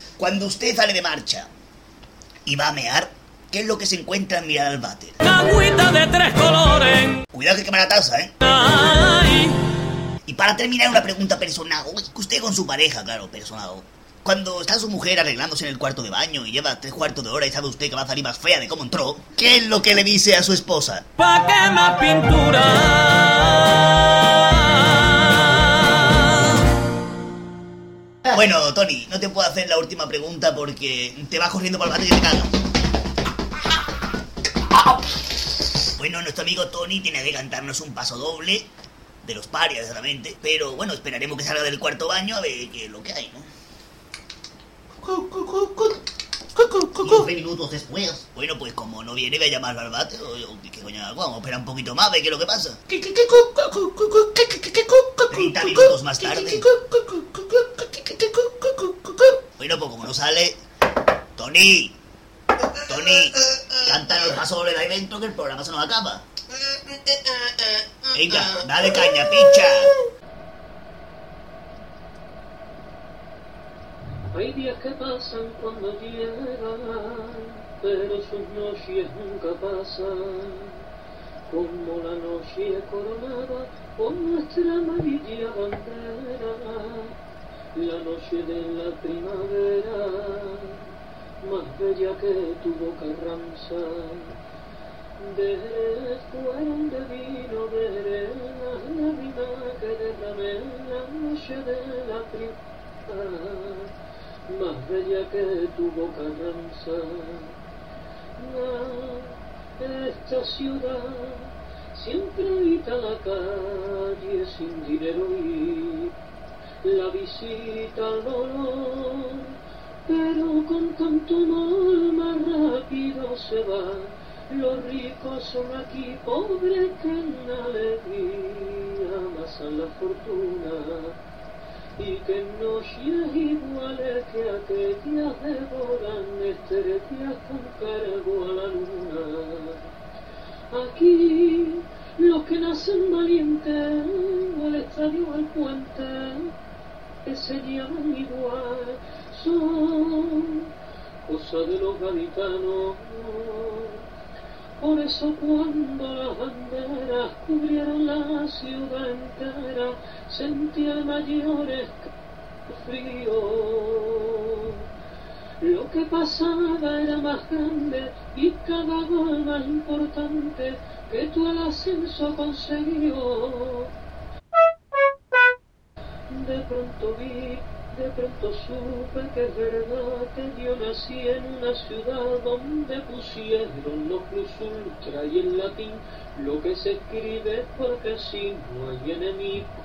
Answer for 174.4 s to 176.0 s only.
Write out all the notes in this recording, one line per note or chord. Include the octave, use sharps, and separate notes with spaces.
E5
C#5
B4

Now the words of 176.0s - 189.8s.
De pronto vi, de pronto supe que es verdad que yo nací en una ciudad donde pusieron los plus ultra y en latín lo que se escribe porque así no hay enemigo